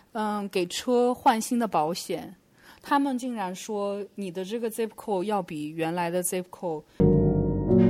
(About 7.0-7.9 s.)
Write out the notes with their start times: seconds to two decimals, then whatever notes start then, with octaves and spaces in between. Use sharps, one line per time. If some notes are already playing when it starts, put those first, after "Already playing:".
Already playing: G#1 G2 D3 F#3 A#4
7.68 A#2 F#3